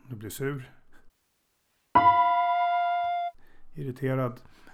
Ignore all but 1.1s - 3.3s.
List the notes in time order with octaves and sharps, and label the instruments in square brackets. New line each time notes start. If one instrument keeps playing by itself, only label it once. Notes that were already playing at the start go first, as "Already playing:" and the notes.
[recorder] F5 [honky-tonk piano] B5